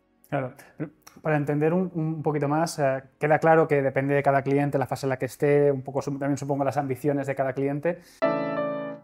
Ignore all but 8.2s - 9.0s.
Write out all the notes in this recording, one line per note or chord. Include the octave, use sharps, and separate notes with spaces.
C#3 E3 A3 D4 D5 E5
D5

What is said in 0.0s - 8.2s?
Claro. Para entender un, poquito más, eh, queda claro que depende de cada cliente, la fase en la que esté, un poco también supongo las ambiciones de cada cliente,